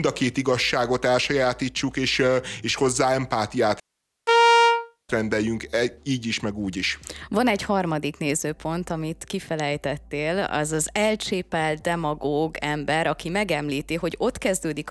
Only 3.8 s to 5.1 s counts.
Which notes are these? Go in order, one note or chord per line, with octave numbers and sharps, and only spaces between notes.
A#4